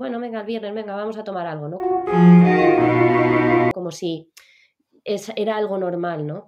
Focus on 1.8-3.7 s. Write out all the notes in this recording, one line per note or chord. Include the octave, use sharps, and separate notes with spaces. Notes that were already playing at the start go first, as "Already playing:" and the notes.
Already playing: F4 F#4
F#4
F3 G#4
D#3 F#4
F4
B2 D#4
F4
D#4
D#4
F4